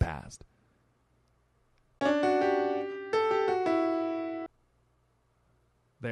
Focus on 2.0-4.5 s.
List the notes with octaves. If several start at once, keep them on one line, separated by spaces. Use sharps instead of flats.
C#4
D4
F#4
G4
A4
G4
F#4
E4